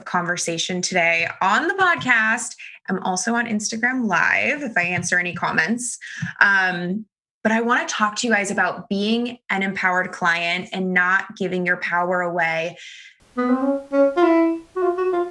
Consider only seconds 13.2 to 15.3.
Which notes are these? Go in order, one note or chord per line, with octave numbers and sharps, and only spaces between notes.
B3
C4
C#4
C#4
F4
E4
F#4
F4
F#4
F4